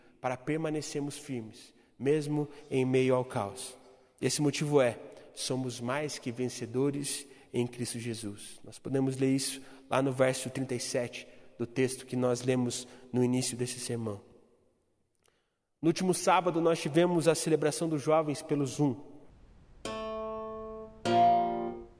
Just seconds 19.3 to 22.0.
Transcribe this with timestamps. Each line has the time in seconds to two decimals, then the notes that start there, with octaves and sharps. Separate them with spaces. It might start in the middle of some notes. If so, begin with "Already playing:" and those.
19.85 A3
21.05 A#2 F3 G3 A#3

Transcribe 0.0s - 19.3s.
para permanecermos firmes, mesmo em meio ao caos. Esse motivo é somos mais que vencedores em Cristo Jesus. Nós podemos ler isso lá no verso 37 do texto que nós lemos no início desse sermão. No último sábado nós tivemos a celebração dos jovens pelo Zoom